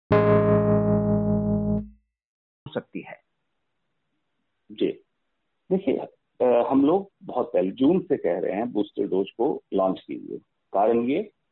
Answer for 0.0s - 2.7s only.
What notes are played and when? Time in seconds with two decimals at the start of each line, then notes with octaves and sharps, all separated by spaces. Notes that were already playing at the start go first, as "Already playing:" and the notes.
0.11 A1 G#3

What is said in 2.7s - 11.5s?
सकती है? जी। देखिए हम लोग बहुत पहले जून से कह रहे हैं बूस्टर डोज को लॉन्च कीजिए। कारण ये